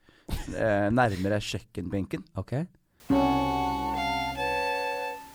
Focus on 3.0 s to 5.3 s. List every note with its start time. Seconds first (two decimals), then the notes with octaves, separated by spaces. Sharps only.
3.10 C2 C#4 F#4 F#5 A5
3.95 F5
4.37 B4 C#5 F#5 A5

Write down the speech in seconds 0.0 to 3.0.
Eh, nærmere kjøkkenbenken. Ok